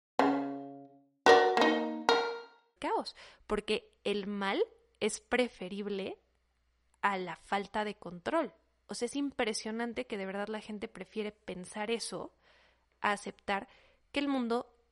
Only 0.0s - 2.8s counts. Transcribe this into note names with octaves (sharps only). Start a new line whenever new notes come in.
C#3
F#4 A#4 D5
A#3 D#4
A#4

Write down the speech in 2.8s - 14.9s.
caos, porque el mal es preferible a la falta de control. O sea, es impresionante que de verdad la gente prefiere pensar eso a aceptar que el mundo